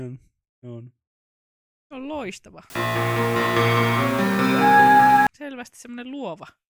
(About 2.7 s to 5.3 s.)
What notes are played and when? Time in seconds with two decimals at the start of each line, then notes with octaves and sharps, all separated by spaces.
2.75 A#1 F4
2.95 A#2
3.16 A#3
3.36 A#1
3.56 A#2
3.77 A#3
3.98 C3 C#5
4.19 G3
4.24 A#4
4.28 C5
4.39 C3
4.58 D#3 G#5
4.79 C3
4.99 C3